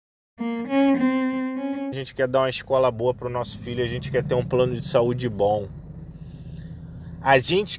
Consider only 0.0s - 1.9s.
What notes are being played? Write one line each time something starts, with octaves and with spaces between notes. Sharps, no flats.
A#3
C#4
C4
C#4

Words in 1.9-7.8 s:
gente quer dar uma escola boa para o nosso filho, a gente quer ter um plano de saúde bom. A gente